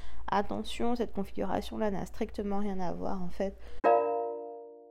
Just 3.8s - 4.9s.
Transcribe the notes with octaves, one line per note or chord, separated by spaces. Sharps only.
D4 F4 A#4 D5 F5 A#5